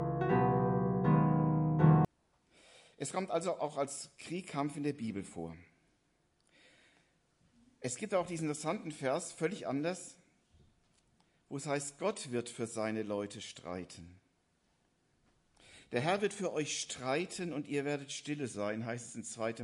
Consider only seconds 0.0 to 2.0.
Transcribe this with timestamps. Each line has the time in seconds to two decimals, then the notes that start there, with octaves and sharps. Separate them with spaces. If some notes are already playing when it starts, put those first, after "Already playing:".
Already playing: C#2 C#3 E3 A3
0.21 F#4
0.29 C#2 B2 F#3 B3 G4
1.04 D#2 D#3 G#3 B3
1.79 F2 C3 D#3 G3 A#3 F#4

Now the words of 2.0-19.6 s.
Es kommt also auch als Kriegkampf in der Bibel vor. Es gibt auch diesen interessanten Vers, völlig anders, wo es heißt, Gott wird für seine Leute streiten. Der Herr wird für euch streiten und ihr werdet stille sein, heißt es in 2.